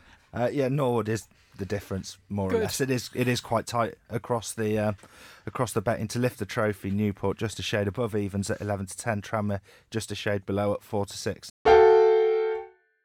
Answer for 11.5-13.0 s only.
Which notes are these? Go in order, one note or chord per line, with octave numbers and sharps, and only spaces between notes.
F#4 A4 F5 G5